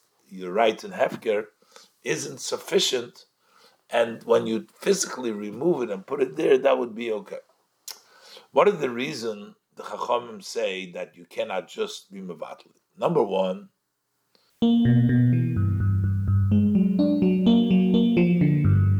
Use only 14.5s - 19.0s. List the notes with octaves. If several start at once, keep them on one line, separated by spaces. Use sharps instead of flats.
A#3
B2
B2
E3
G2
G2
G2
G2
G#3
F#3
D4
F#3
A#3
F#3
A#3
F3
D3
G2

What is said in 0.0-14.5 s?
your right in hefker isn't sufficient, and when you physically remove it and put it there, that would be okay. What is the reason the Chachamim say that you cannot just be mevatel? Number one,